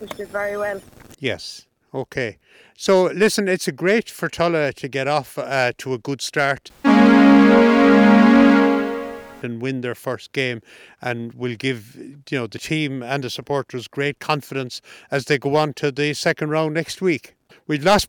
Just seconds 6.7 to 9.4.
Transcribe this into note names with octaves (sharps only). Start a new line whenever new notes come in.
G#3 A#3 C#4